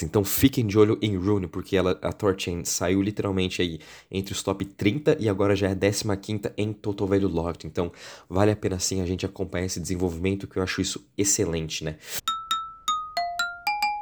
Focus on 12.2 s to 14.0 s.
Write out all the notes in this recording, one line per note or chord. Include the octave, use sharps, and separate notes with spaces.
E6
E6
D#6
F5
F6
G#5
G#5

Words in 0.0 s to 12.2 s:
Então fiquem de olho em Rune, porque ela, a Torchain saiu literalmente aí entre os top 30 e agora já é 15 em Total Value Locked. Então vale a pena sim a gente acompanhar esse desenvolvimento, que eu acho isso excelente, né?